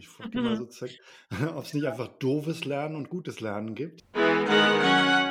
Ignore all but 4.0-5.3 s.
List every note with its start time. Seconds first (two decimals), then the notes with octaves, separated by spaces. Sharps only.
4.15 E3 G#3 B3
4.48 D#3 G#3 B3 F#5
4.82 F#3 C#4 F#5